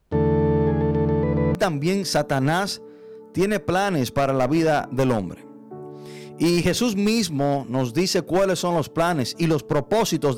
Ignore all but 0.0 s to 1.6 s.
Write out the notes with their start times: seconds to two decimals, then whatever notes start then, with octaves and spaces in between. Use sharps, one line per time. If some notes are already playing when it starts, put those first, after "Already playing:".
0.11 E2 D3 A3 A4
0.67 G#4
0.81 A4
0.95 A4
1.09 A4
1.23 B4
1.37 B4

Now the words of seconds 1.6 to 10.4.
también Satanás tiene planes para la vida del hombre. Y Jesús mismo nos dice cuáles son los planes y los propósitos